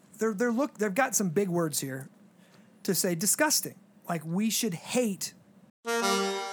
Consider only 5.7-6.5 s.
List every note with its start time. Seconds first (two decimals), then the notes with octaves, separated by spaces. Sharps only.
5.87 A#3
6.02 G3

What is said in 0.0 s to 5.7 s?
they're they're look they've got some big words here. to say disgusting. Like we should hate